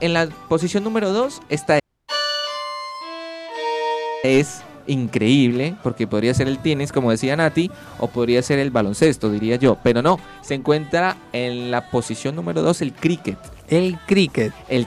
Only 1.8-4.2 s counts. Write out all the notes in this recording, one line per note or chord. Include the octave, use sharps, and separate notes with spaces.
D5 F#6
C6
E4
D#4 A#4